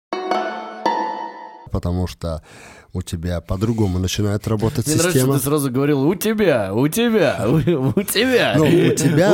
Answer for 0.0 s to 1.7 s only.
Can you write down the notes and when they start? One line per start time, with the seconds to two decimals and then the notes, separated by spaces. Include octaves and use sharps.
0.13 F#4
0.31 A3 F#5
0.86 B4 A5 A#5